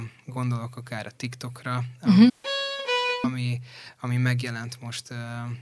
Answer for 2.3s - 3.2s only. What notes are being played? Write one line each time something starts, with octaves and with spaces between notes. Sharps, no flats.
C#5
B4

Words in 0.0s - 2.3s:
gondolok akár a TikTokra, uh-huh.